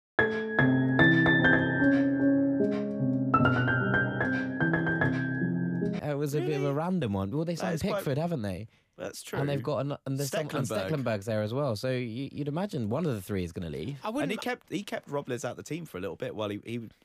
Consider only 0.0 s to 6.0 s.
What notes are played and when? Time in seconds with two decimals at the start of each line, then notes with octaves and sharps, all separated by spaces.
0.19 A3 G#6
0.59 C3 G#6
0.99 E3 A6
1.26 A6
1.39 C4 G6
1.53 G#6
1.80 C#4
2.20 C#4
2.60 G#3
3.00 C3
3.34 E6
3.40 B2
3.45 F6
3.56 F#6
3.68 G6
3.80 G3
3.94 G6
4.21 C4 G#6
4.60 E3 G6
4.73 G#6
4.86 G6
5.01 C3 G#6
5.41 F3
5.81 G#3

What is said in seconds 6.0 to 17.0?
it was a bit of a random one. Well, they signed is quite- Pickford, haven't they? that's true. And they've got an, and there's some, and Stekelenburg. Stekelenburg's there as well. So you, you'd imagine one of the three is going to leave. I and wouldn't. he kept he kept Robles out the team for a little bit while he, he